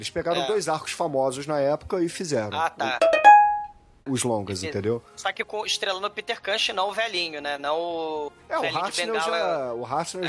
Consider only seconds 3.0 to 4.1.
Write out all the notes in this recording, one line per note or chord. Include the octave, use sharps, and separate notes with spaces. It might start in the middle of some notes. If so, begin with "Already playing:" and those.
E5
D#5
G#5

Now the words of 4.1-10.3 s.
os longas, Entendi. entendeu? Só que com, estrelando o Peter Cushing, não o velhinho, né? Não o É, o Hartnell já, o Hartnell É.